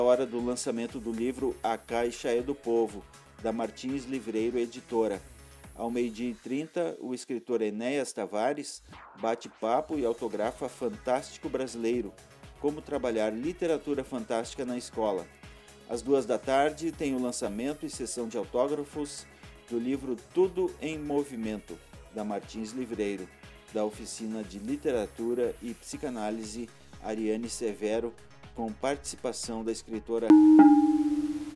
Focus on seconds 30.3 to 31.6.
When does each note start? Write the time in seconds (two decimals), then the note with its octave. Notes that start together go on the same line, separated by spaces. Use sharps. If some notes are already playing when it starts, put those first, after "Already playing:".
Already playing: D#4
30.59 D4